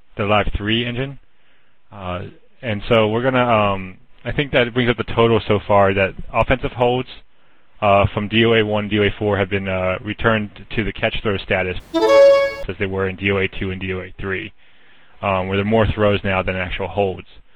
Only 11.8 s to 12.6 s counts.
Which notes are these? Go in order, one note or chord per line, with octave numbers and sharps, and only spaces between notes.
E4
A4
C#5